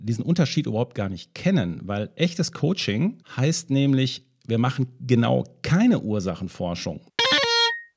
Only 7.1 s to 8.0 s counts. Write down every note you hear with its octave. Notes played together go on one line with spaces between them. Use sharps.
A#4
C5
D4
C#5
A#4